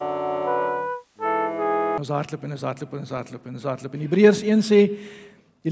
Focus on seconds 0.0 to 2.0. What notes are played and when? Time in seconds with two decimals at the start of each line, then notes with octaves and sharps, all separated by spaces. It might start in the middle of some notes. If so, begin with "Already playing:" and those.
Already playing: F#2 D3 F#3
0.44 B4
1.18 G#2 E3 A4
1.56 G#4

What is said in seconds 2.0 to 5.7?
ons hardloop en ons hardloop en ons hardloop en ons hardloop. En Hebreërs 1 sê die